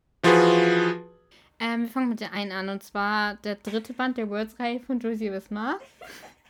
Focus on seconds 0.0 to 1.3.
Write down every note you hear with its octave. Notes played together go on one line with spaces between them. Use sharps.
E3 F3 F4 F#4 G#4 B4